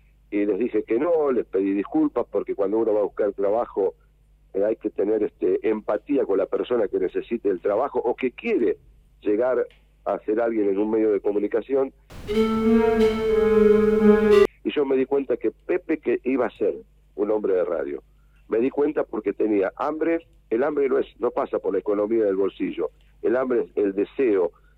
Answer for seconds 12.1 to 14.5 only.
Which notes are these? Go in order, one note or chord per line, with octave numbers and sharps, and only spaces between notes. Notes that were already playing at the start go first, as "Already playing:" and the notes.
G#4
A3 A4
A#3
A3 A4
G#3
G#3
G4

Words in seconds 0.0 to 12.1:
y les dije que no, les pedí disculpas porque cuando uno va a buscar trabajo eh, hay que tener este empatía con la persona que necesite el trabajo o que quiere llegar a ser alguien en un medio de comunicación